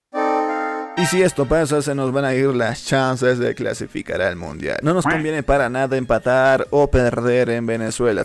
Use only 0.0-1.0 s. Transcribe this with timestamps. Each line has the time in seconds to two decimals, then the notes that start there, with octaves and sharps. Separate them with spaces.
0.14 C4 D#4 A4 D5
0.48 F5